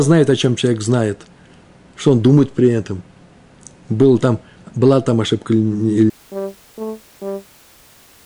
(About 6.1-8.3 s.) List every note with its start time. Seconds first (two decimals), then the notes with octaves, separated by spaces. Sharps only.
6.32 G3
6.78 A3
7.22 G3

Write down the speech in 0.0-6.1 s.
знают, о чем человек знает, что он думает при этом. Был там, была там ошибка или